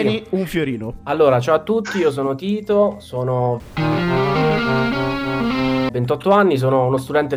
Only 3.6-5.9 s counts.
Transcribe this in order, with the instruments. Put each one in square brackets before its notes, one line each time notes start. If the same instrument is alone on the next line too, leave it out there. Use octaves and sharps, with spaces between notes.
[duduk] A#2 [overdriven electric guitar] D#3
[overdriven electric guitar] G3
F3
[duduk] C3
[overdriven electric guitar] G3
[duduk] C#3
[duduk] D#3 [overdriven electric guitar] C4
[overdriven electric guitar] A#3
G#3
A#3
[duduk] C3
[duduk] C3 [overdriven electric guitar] C#4
[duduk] C3
[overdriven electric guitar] A#3
[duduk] C3 [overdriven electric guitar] C4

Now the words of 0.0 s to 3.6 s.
vieni? Un fiorino. Allora, ciao a tutti, io sono Tito, sono